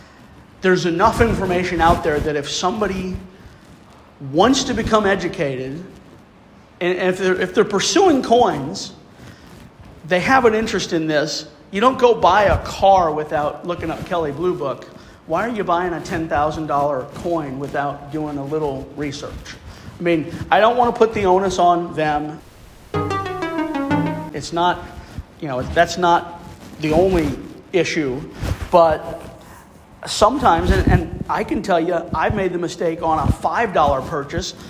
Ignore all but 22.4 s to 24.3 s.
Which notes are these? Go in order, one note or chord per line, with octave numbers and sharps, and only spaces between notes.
G2 D#3 G#4
G4
F#4
E4
D#4
C#4
G#2 E3 D4
D#4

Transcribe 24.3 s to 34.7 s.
It's not, you know, that's not the only issue. But sometimes, and, and I can tell you, I've made the mistake on a $5 purchase.